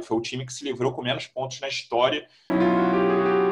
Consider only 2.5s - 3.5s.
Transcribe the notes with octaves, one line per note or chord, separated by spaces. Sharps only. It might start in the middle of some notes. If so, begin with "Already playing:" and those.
Already playing: B2 F#3 B3 C#4 D#4 E4
F4
F#4
G4
G#4
F#4
G4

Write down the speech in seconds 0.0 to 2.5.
Foi o time que se livrou com menos pontos na história